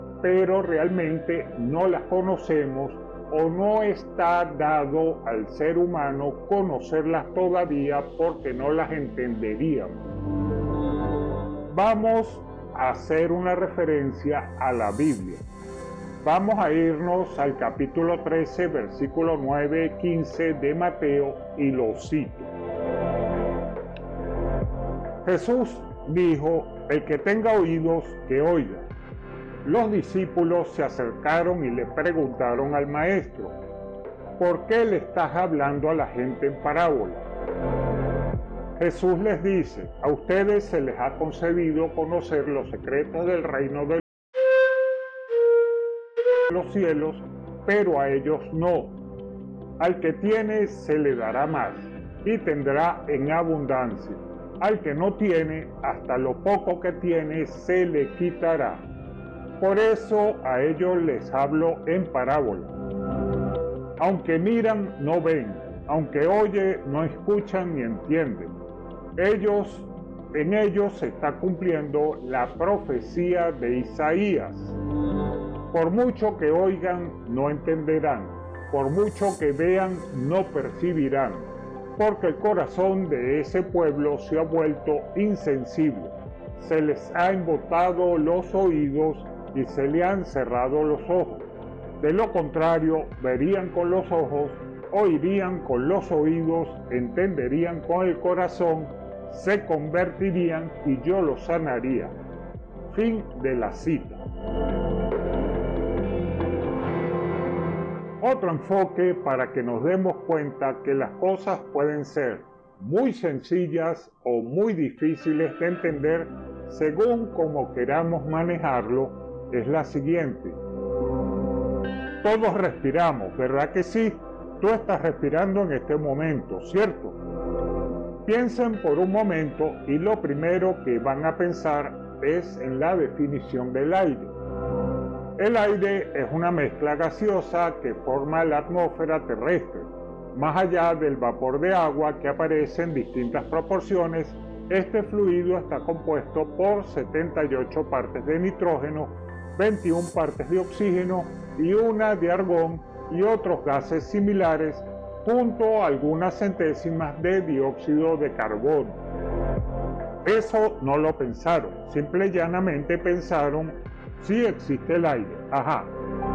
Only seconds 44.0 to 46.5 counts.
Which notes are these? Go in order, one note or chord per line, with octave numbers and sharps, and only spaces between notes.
C5
A#4
A#4
B4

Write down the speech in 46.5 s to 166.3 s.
los cielos, pero a ellos no. Al que tiene se le dará más y tendrá en abundancia. Al que no tiene, hasta lo poco que tiene se le quitará. Por eso a ellos les hablo en parábola. Aunque miran, no ven. Aunque oye, no escuchan ni entienden. Ellos, en ellos se está cumpliendo la profecía de Isaías. Por mucho que oigan, no entenderán. Por mucho que vean, no percibirán. Porque el corazón de ese pueblo se ha vuelto insensible. Se les ha embotado los oídos y se le han cerrado los ojos. De lo contrario, verían con los ojos, oirían con los oídos, entenderían con el corazón, se convertirían y yo los sanaría. Fin de la cita. Otro enfoque para que nos demos cuenta que las cosas pueden ser muy sencillas o muy difíciles de entender según como queramos manejarlo es la siguiente. Todos respiramos, ¿verdad que sí? Tú estás respirando en este momento, ¿cierto? Piensen por un momento y lo primero que van a pensar es en la definición del aire. El aire es una mezcla gaseosa que forma la atmósfera terrestre. Más allá del vapor de agua que aparece en distintas proporciones, este fluido está compuesto por 78 partes de nitrógeno 21 partes de oxígeno y una de argón y otros gases similares junto a algunas centésimas de dióxido de carbono. Eso no lo pensaron, simple y llanamente pensaron si existe el aire, ajá.